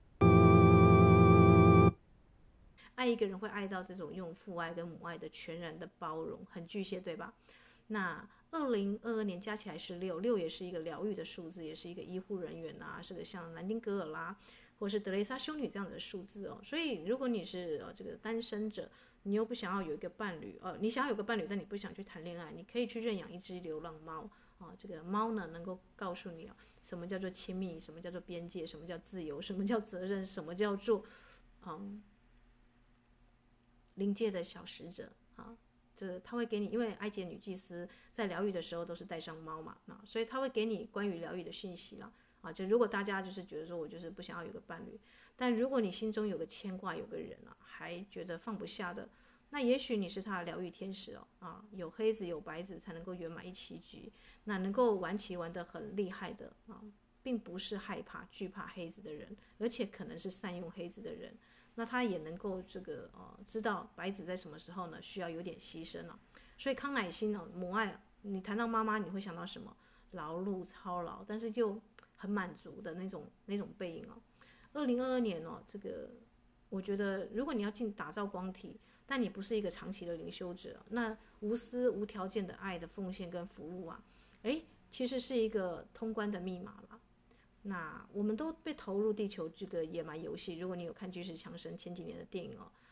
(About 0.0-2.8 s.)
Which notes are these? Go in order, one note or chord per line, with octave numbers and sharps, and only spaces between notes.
F2 A2 E3 G4 D6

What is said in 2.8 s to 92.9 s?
爱一个人会爱到这种用父爱跟母爱的全然的包容，很巨蟹，对吧？那二零二二年加起来是六，六也是一个疗愈的数字，也是一个医护人员啊，是个像南丁格尔啦，或是德蕾莎修女这样的数字哦。所以，如果你是呃这个单身者，你又不想要有一个伴侣，呃，你想要有个伴侣，但你不想去谈恋爱，你可以去认养一只流浪猫啊。这个猫呢，能够告诉你啊，什么叫做亲密，什么叫做边界，什么叫自由，什么叫责任，什么叫做嗯灵界的小使者啊。这他会给你，因为埃及女祭司在疗愈的时候都是带上猫嘛，那所以他会给你关于疗愈的讯息了啊。就如果大家就是觉得说我就是不想要有个伴侣，但如果你心中有个牵挂，有个人啊，还觉得放不下的，那也许你是他的疗愈天使哦啊。有黑子有白子才能够圆满一棋局，那能够玩棋玩得很厉害的啊，并不是害怕惧怕黑子的人，而且可能是善用黑子的人。那他也能够这个呃知道白子在什么时候呢，需要有点牺牲了，所以康乃馨呢，母爱，你谈到妈妈，你会想到什么？劳碌操劳，但是就很满足的那种那种背影哦。二零二二年哦，这个我觉得如果你要进打造光体，但你不是一个长期的灵修者，那无私无条件的爱的奉献跟服务啊，诶，其实是一个通关的密码了。那我们都被投入地球这个野蛮游戏。如果你有看《巨石强森》前几年的电影哦，